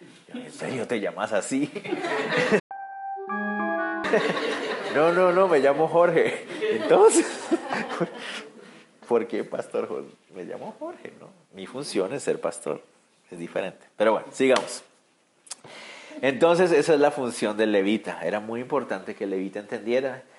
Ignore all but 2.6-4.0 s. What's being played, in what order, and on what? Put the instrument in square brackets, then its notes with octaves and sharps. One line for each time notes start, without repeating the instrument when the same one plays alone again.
[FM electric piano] G5
[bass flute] G4
[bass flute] G#3 [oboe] G#5 [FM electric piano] D6
[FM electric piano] E4 C6 D6 [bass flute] E5
[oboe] F#4